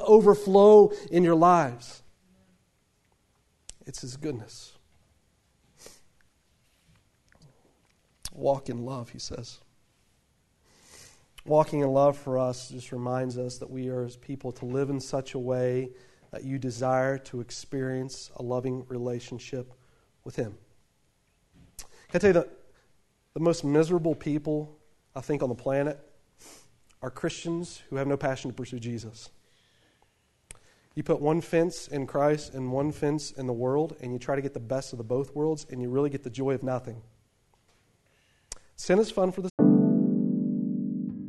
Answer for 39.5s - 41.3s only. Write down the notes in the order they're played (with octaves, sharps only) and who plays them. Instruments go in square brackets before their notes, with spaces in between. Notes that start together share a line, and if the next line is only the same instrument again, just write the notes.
[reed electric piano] D3 E3 G3 A3 B3 D4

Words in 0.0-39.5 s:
overflow in your lives. It's his goodness. Walk in love, he says. Walking in love for us just reminds us that we are as people to live in such a way that you desire to experience a loving relationship with Him. Can I tell you that the most miserable people, I think, on the planet are Christians who have no passion to pursue Jesus. You put one fence in Christ and one fence in the world, and you try to get the best of the both worlds, and you really get the joy of nothing. Sin is fun for the